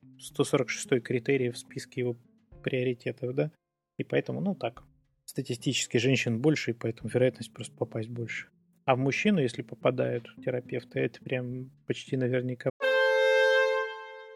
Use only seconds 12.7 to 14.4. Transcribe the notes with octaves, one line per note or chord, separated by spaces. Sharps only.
A4 C5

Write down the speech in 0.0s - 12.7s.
146 критерий в списке его приоритетов, да, и поэтому, ну так, статистически женщин больше, и поэтому вероятность просто попасть больше. А в мужчину, если попадают терапевты, это прям почти наверняка